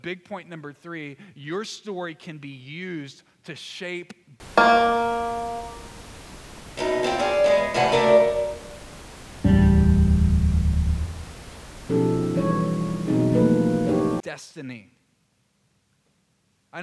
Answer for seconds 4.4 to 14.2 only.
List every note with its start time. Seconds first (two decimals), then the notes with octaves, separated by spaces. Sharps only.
4.57 A#3
6.77 F#2 B2 D#4
7.03 F#2 C4 F4 G5
7.19 C#4 G#4 D5
7.44 E2 G#3 B3
7.74 A2 C3 E3 G3 F#5 G#5
7.92 D2 C#3 A3 A#4 D5
9.44 D1 E2 G3 D4
11.89 B2 F3 C#4 D#4 G4 A4
12.35 E3 G3 D4 C#5
13.07 B2 F#3 C4 D#4 G#4
13.32 E3 F3 A3 A#3 A4 B4
13.87 D4 D#4 G4 A#4 C#5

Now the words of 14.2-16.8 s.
destiny. I